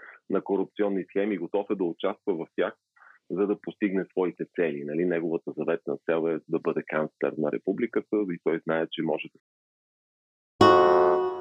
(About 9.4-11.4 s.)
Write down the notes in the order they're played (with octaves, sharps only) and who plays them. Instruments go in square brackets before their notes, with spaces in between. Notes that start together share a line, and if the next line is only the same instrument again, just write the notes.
[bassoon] F2 [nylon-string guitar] F#4